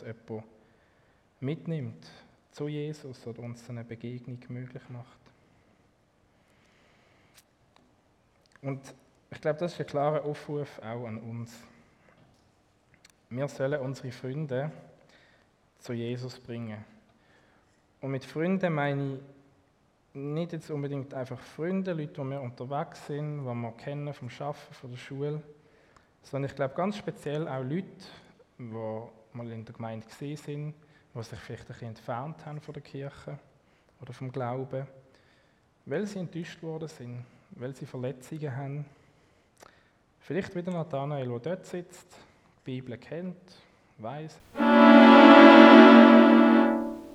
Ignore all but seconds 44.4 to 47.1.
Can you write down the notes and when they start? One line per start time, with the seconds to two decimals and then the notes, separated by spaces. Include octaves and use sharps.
44.58 A#3 C#4 D4 E4 F#4